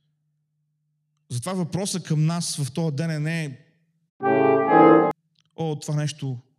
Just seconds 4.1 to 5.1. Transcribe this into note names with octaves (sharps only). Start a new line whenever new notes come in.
A2 C#3 G4
G1 A#2 D3 E3 C4 G#4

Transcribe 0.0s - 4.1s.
Затова въпроса към нас в този ден е не